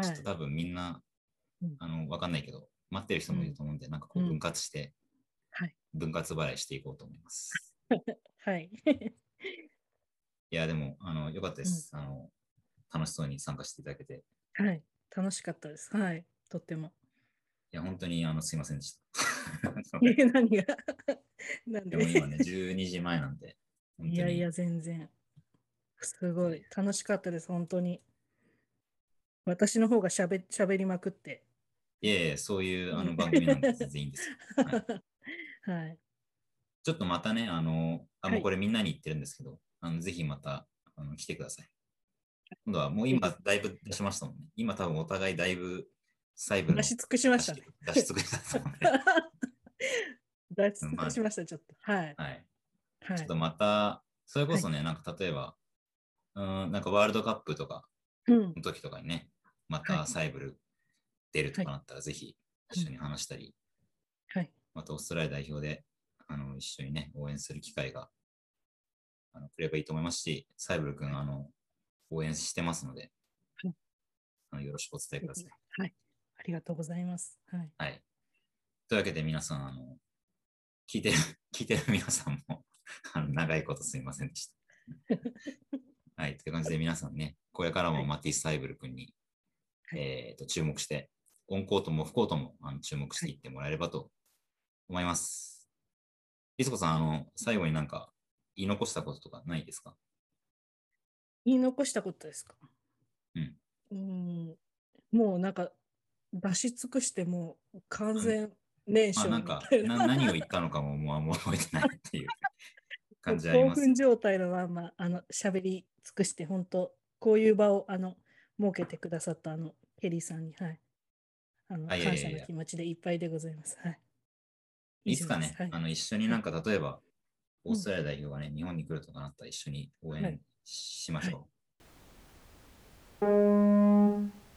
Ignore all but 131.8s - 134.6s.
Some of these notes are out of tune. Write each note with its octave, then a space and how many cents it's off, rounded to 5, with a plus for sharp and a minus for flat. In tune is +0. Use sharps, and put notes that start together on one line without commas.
G#3 -20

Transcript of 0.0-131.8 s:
ちょっと多分みんなうん、あの、わかんないけど、待ってる人もいると思うんで、なんかこううん分割して、はい分割払いしていこうと思います。はい。いや、でも、あの、よかったです。あの、楽しそうに参加していただけて。はい。楽しかったです。はい。とっても。いや、本当に、あの、すいませんでした。え何が？なんで？も今ね、で12時前なんで、いやいや、全然。すごい。楽しかったです、本当に。私の方がしゃべしゃべりまくって。いやいや、そういうあの番組なんで全然いいんですよ。はいはい。ちょっとまたね、あの、あ、はいもうこれみんなに言ってるんですけど、あのぜひまたあの来てください。今度はもう今だいぶ出しましたもんね。今多分お互いだいぶサイブルの出し尽くしましたね。出し尽くしたと思うんで、出し尽くしました、ちょっと。はい。はい。はいちょっと。また、それこそね、なんか例えば、うん、なんかワールドカップとかうん。の時とかにね、またはいサイブル出るとかなったら、ぜひ一緒に話したり、はい。またオーストラリア代表であの一緒にね、応援する機会があのくればいいと思いますし、サイブル君、あの、応援してますので、はいあのよろしくお伝えください。はい。ありがとうございます。はい。はい。というわけで皆さん、あの、聞いてる、聞いてる皆さんも、あの長いことすみませんでした。はい。という感じで皆さんね、これからもマティス・サイブル君に、はいえっ、と、注目して、オンコートもオフコートもあの注目していってもらえればと思います。リスコさん、あの、最後になんか言い残したこととかないですか？言い残したことですか？うん。うん。もうなんか、出し尽くしてもう完全燃あ、焼みなんかな。な、何を言ったのかももうあんま覚えてないっていう感じあり興ます。奮状態のまま、あの、喋り尽くして、本当こういう場を、あの、設けてくださった、あの、ケリーさんに、はい。あの、感謝の気持ちでいっぱいでございます。はい。いつかね、はいあの、一緒になんか、例えば、オーストラリア代表がね、日本に来るとかなったら一緒に応援はいしましょ